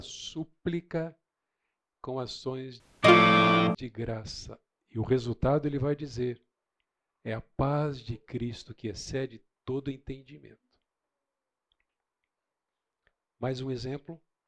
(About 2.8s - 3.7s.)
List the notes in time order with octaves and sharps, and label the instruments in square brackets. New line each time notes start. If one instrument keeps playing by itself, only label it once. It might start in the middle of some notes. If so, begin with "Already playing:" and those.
[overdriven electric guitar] A2 [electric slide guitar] F3 A3 D4 [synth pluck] F4 D#5 [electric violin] D6